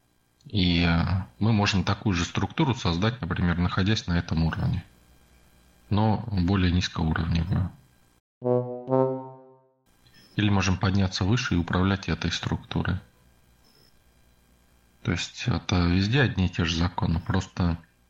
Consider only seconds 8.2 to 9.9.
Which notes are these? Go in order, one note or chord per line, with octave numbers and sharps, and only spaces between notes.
B2
C3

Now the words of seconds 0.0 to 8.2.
и мы можем такую же структуру создать, например, находясь на этом уровне, но более низкоуровневую.